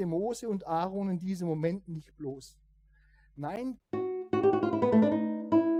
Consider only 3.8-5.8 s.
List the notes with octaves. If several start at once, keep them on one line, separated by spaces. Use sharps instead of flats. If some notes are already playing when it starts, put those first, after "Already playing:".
F#4
F#4
G4
F#4
F4
E4
B3
A3
D4
D#4
E4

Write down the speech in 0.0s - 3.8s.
Mose und Aaron in diesem Moment nicht bloß. Nein,